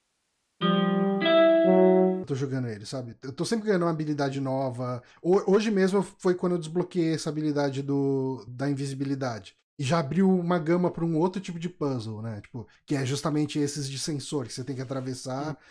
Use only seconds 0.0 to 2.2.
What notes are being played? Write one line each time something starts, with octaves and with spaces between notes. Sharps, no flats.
F3 G3
E4 E5
F#3